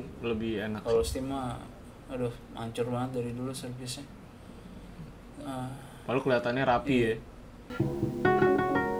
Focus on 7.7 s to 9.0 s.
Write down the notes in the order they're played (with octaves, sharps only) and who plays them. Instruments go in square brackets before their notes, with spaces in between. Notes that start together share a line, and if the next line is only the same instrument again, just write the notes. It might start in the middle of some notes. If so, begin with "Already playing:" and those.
Already playing: [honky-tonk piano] B3
C#2
C#2
[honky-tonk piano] G#3 [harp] F#4
[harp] F#4
[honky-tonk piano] C#4
[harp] F#4
[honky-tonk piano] C#4
[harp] A#4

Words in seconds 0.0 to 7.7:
lebih enak Kalau Steam mah aduh hancur banget dari dulu servisnya. Ah, Padahal kelihatannya rapi Iya. ya